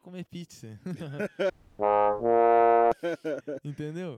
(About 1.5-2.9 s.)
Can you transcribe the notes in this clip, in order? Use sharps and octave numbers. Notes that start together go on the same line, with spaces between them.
G#2
A#2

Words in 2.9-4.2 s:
Entendeu?